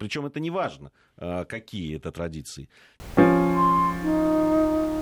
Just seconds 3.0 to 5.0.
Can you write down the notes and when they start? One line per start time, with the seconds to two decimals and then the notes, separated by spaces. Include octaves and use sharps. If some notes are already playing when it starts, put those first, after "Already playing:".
3.17 F3 C#4
3.55 C6
4.02 D#4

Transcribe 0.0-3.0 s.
Причем это не важно, какие это традиции.